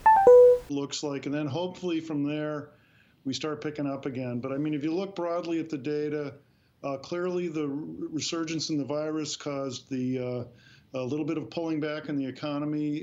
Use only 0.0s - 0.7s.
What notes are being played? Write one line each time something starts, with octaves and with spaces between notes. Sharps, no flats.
A5
G5
B4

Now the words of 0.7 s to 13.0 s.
looks like. And then hopefully from there, we start picking up again. But I mean, if you look broadly at the data, uh, clearly the resurgence in the virus caused the uh, a little bit of pulling back in the economy